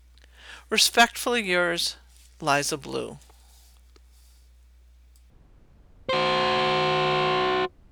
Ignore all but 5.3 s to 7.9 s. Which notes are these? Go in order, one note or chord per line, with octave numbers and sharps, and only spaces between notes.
F#4 C5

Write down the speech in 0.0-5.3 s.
Respectfully yours, Liza Blue.